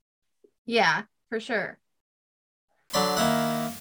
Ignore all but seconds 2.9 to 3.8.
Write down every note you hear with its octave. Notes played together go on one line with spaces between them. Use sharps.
D3 F#3 D5 B5 C6
D#3 A#3 E4 F#5